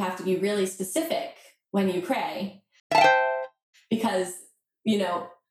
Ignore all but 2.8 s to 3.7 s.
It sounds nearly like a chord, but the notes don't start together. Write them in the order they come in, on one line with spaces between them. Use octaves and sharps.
E5 A5 F5 G5 C5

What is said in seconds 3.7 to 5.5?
because, you know,